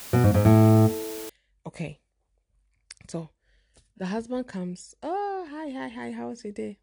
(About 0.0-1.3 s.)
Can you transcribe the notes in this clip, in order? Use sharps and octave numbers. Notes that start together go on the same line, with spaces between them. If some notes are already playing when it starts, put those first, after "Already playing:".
B2
G#2
G#2
A2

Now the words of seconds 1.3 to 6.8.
okay. So the husband comes, Oh, hi, hi, hi, how was your day?